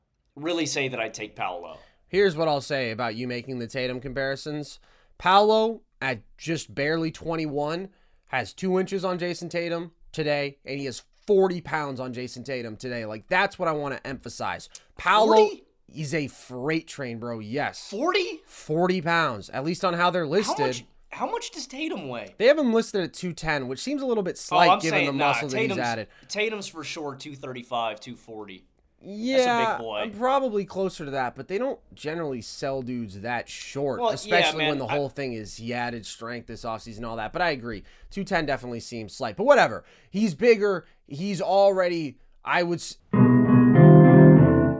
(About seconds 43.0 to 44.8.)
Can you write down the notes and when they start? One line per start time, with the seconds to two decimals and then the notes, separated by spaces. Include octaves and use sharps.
43.14 C2 B2 G#3
43.44 C2 B2 G#3
43.74 C3 D#3 G3 C4 F4
44.04 C3 D#3 G3 C4 F4
44.34 E2 C3 E3 A3 D4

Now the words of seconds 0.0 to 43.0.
really say that I take Paolo. Here's what I'll say about you making the Tatum comparisons. Paolo, at just barely 21, has two inches on Jayson Tatum today, and he has 40 pounds on Jayson Tatum today. Like, that's what I want to emphasize. Paolo 40? is a freight train, bro. Yes. 40? 40 pounds, at least on how they're How listed. much how much does Tatum weigh? They have him listed at 210, which seems a little bit oh, slight oh, given saying the nah, muscle that he's added. Tatum's for sure 235, 240. Yeah. I'm probably closer to that, but they don't generally sell dudes that short, Well, yeah, especially man, when the I- whole thing is he added strength this offseason and all that. But I agree. 210 definitely seems slight, but whatever. He's bigger. He's already, I would,